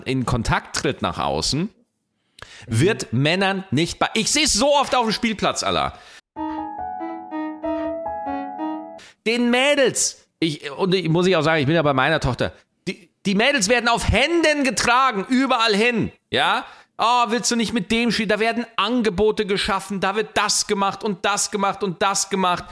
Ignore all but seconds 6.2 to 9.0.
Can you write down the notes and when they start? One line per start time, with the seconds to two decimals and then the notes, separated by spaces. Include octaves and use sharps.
6.36 D#4 A5
6.58 G#5
6.78 F#5
7.00 E4
7.32 D#4
7.63 D#4 E5
7.85 E5
8.06 G#5
8.26 C#4 F#5
8.59 D#4